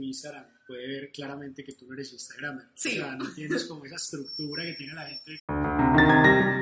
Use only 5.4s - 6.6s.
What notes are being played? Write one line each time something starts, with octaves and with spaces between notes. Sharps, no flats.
D2
D2
C3
D#3 A6
C3 G#6
G3 A#6
G3